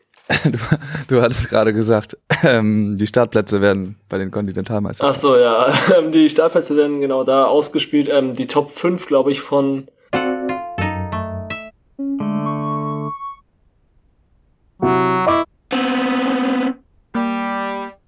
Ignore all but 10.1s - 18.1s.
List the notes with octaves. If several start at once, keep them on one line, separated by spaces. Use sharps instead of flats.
C4 F4 F#4 A4 D5 F#5
F4
F#2 D#4 A4
A3
E5
C#4
D3 G#3 A3
C#6
C3 F#3 E4 F#4
E4 D#5 C#6 D6
B3 C4
G3 A#3